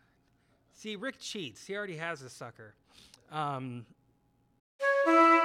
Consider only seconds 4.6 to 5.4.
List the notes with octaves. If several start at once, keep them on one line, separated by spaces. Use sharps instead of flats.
C#5
E4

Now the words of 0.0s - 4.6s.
see, Rick cheats. He already has a sucker. Um,